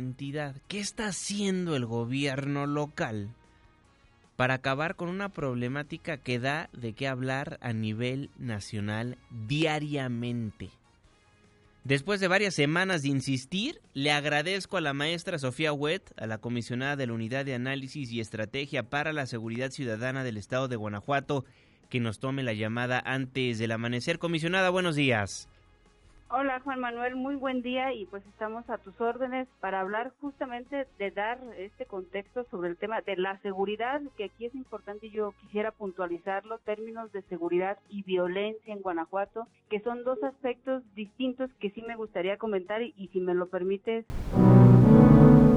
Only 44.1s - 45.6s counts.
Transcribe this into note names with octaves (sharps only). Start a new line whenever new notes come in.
B2 D#3 F#3 G3 B3
B1 D3 D#3 A3 B3 C#4